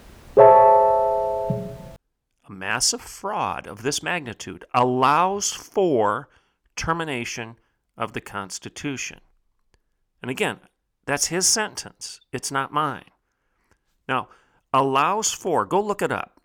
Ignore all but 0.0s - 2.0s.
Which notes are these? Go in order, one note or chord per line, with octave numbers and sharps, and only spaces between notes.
G#4 C5 C#5 E5 A5